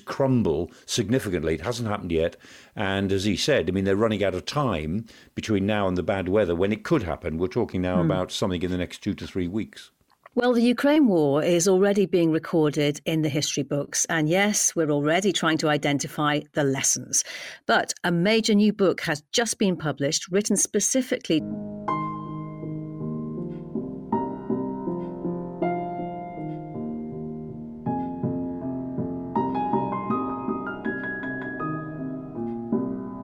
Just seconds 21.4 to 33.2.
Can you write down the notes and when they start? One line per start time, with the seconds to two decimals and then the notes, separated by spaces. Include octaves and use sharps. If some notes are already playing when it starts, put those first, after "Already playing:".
Already playing: G#2 D#3
21.51 G#2
21.88 D#3 C6
22.26 D#3
22.62 D#3
23.00 D#2
23.37 F3
23.75 C2
24.12 C2 A#5
24.50 C2
24.87 F3
25.24 F3
25.61 F3 F5
25.99 F3
26.37 D#3
26.74 D#2
27.11 D#2
27.49 D#2
27.86 F2 G#5
28.23 F2
28.61 C3
28.98 F2
29.35 C2 A#5
29.55 G#5
29.73 C2 A#5
29.92 C6
30.10 C2 D#6
30.29 D#6
30.48 C2 D#6
30.66 F6
30.85 C2 G#6
31.03 G#6
31.22 C3 G#6
31.42 G#6
31.60 D#3 D#6
31.98 C3
32.35 A#2
32.72 C2